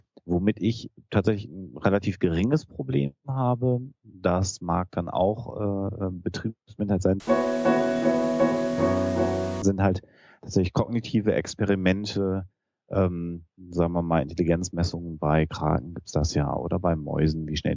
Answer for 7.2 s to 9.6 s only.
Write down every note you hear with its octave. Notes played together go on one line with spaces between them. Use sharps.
E3 B3 F#4 C#5
E3 B3 F#4 C#5
E3 B3 F#4 C#5
E3 B3 F#4 C#5
F#2 E3 B3 F#4 C#5
F#2 E3 B3 F#4 C#5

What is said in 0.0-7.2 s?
Womit ich tatsächlich ein relativ geringes Problem habe, das mag dann auch äh, Betriebsminderheit sein,